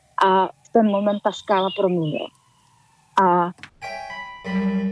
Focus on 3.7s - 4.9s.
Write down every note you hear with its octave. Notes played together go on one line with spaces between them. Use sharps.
C#5 E5 G5 G#5
B5
F#2 G3 B5